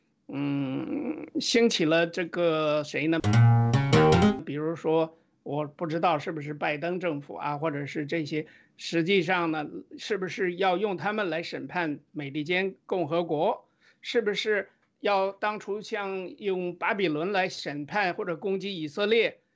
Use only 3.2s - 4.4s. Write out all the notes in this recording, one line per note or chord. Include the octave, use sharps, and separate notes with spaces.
G#2
A#2
C#3
D#2 D#3
F2 F3
G#3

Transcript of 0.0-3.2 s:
嗯，兴起了这个谁呢？